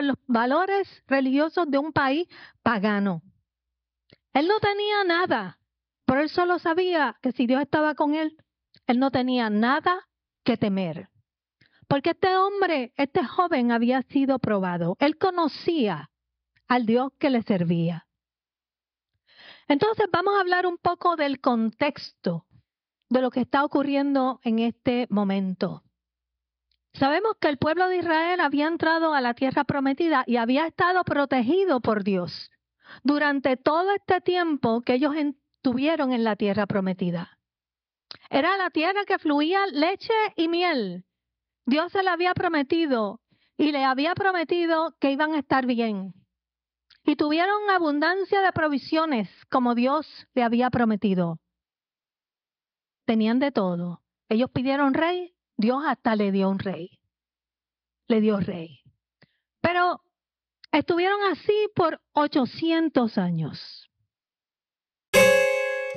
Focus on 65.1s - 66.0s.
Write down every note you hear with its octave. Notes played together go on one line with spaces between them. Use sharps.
G#4 C5 C#5